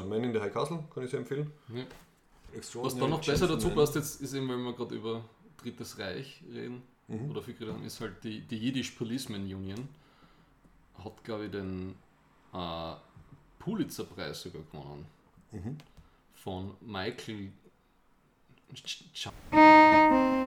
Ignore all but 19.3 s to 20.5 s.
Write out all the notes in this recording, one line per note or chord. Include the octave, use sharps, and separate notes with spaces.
D#4
C4